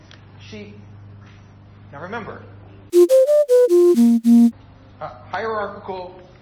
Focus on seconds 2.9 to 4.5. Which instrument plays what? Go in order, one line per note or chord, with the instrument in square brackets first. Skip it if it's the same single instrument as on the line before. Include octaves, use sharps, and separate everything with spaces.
[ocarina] F4
C5
D5
B4
F4
A#3
A#3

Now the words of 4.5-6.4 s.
hierarchical